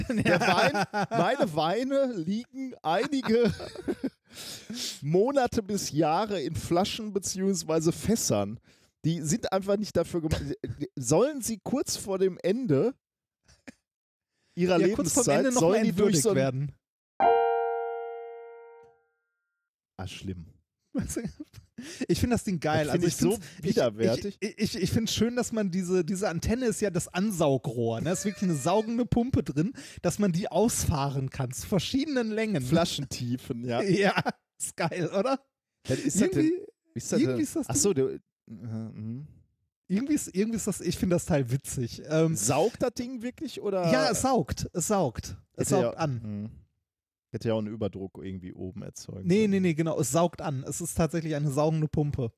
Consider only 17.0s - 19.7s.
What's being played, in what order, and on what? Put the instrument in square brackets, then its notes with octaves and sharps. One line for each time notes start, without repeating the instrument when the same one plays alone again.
[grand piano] A#4 F5 G5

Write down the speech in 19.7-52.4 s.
Ah, schlimm. Ich finde das Ding geil. Das also ich so widerwärtig. Ich, ich, ich, finde es schön, dass man diese, diese Antenne ist ja das Ansaugrohr. Ne? Da ist wirklich eine saugende Pumpe drin, dass man die ausfahren kann zu verschiedenen Längen. Flaschentiefen, ja. Ja, ist geil, oder? Was ist das denn? Irgendwie, Ist das irgendwie denn? ist das Ach so, du, äh, mhm. irgendwie, ist, irgendwie ist das, ich finde das Teil witzig. Ähm, saugt das Ding wirklich oder? ja, es saugt, es saugt. Es Hätte saugt ja, an. Mhm. Hätte ja auch einen Überdruck irgendwie oben erzeugen. Nee, können. nee, nee, genau, es saugt an. Es ist tatsächlich eine saugende Pumpe.